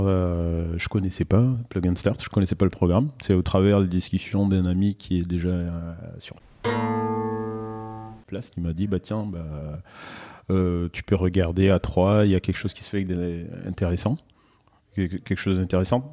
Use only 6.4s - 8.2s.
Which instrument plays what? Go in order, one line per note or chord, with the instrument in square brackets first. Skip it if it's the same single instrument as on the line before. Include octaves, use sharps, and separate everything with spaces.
[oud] A2 A#3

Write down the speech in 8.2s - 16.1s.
place qui m'a dit bah tiens, bah, tu peux regarder à 3 il y a quelque chose qui se fait avec des- intéressant, quelque chose d'intéressant.